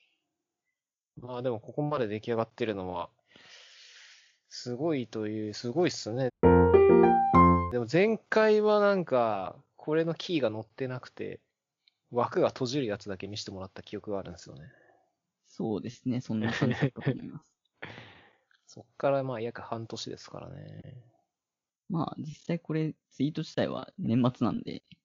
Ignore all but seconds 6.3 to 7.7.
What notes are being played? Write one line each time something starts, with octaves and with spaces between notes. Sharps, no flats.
F2 A#4
G4
F3 A#3
G5
F2 C6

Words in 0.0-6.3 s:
まあでもここまで出来上がってるのは、すごいという、すごいっすね。